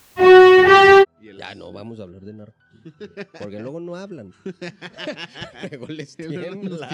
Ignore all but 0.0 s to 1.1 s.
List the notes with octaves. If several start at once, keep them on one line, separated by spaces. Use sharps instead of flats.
F#4
G4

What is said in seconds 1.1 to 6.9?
Y el- Ya no vamos a hablar de narcos. Porque luego no hablan. luego les tiembla.